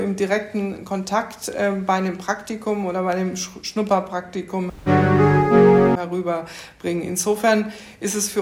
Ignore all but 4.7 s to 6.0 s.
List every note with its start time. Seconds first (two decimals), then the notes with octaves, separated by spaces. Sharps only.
4.86 G2 D3 F#3 F#4
5.18 G#4
5.50 C#3 F#3 A#3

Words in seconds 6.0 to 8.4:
herüberbringen. Insofern ist es für